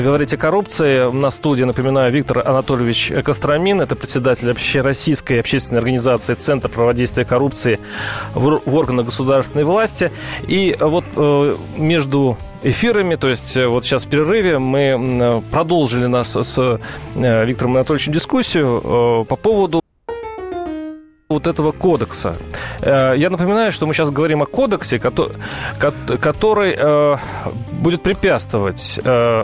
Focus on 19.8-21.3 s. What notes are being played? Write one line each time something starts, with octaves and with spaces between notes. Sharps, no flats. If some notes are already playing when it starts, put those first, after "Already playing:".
A#4
A4
F#4
F4
D#4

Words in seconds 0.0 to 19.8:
говорить о коррупции. На студии, напоминаю, Виктор Анатольевич Костромин. Это председатель общероссийской общественной организации Центр противодействия коррупции в органах государственной власти. И вот э, между эфирами, то есть э, вот сейчас в перерыве мы продолжили нас с э, Виктором Анатольевичем дискуссию по поводу